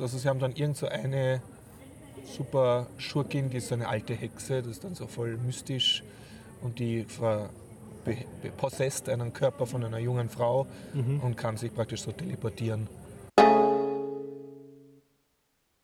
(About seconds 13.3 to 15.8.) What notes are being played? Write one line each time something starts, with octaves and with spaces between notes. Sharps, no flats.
C#3 A3 G#4